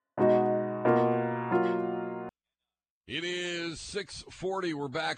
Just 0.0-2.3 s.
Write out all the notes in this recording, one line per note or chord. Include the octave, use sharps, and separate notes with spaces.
B2 G#3 D#4 F#4
B2 A#3 F4
F#3 A#3 F4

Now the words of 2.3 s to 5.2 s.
It is six forty. We're back.